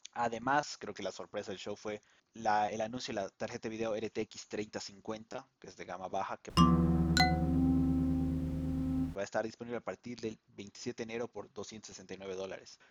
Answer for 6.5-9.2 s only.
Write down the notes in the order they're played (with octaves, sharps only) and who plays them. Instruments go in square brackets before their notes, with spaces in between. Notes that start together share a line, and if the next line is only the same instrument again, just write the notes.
[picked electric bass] D#2 E3 [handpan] F3 B3 [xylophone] C6 D6
[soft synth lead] C4 [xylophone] F#5 F#6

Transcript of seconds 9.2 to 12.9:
va a estar disponible a partir del 27 de enero por 269 dólares.